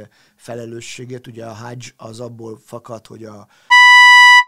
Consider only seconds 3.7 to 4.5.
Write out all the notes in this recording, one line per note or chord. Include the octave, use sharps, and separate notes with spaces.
B5